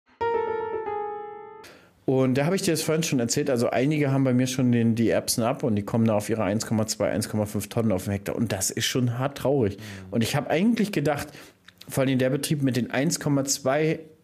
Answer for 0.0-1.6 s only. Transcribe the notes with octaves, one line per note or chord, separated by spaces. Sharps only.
A#4
A4
A4
A#4
A4
G#4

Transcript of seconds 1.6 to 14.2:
Und da habe ich dir das vorhin schon erzählt. Also einige haben bei mir schon den, die Erbsen ab und die kommen da auf ihre 1,2, 1,5 Tonnen auf den Hektar. Und das ist schon hart traurig. Mhm. Und ich habe eigentlich gedacht, vor allem der Betrieb mit den 1,2